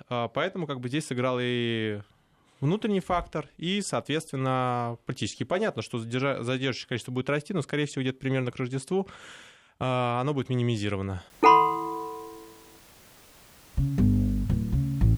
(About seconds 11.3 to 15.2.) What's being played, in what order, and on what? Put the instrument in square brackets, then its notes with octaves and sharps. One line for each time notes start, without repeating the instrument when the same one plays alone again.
[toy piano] E4 A4 F#5 B5 C6
[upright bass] C#3
G1
D1
C#3
A1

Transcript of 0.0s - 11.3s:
А поэтому как бы здесь сыграл и внутренний фактор и, соответственно, практически понятно, что задерживающее количество будет расти, но, скорее всего, где-то примерно к Рождеству а, оно будет минимизировано